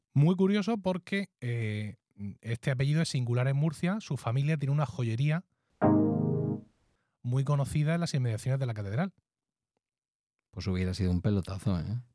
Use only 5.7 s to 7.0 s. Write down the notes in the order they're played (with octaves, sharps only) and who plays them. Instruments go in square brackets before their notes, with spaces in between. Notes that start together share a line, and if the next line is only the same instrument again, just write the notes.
[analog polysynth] G#2 C3 D#3 G#3 A#3